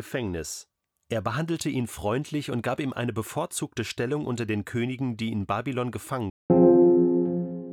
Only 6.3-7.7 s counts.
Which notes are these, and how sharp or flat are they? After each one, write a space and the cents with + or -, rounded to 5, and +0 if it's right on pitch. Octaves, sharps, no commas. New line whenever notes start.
F3 +0 C4 +0 G#4 +0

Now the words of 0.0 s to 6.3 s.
Gefängnis. Er behandelte ihn freundlich und gab ihm eine bevorzugte Stellung unter den Königen, die in Babylon gefangen